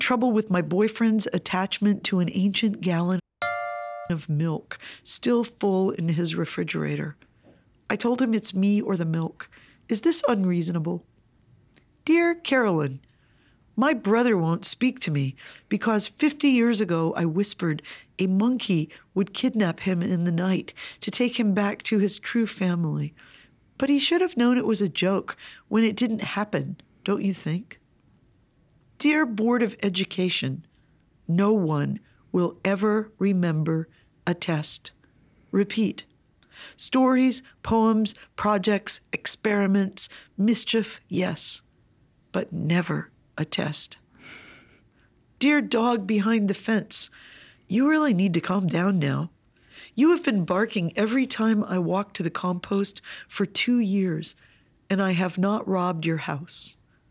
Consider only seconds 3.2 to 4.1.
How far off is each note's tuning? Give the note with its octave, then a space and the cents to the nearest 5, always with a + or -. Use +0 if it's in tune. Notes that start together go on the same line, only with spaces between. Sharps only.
D5 +0 F5 +0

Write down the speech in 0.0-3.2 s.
trouble with my boyfriend's attachment to an ancient gallon